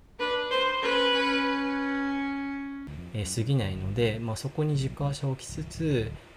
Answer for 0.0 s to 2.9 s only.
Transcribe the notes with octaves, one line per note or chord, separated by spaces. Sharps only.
D4 B4
C5
C#4 B4
C#4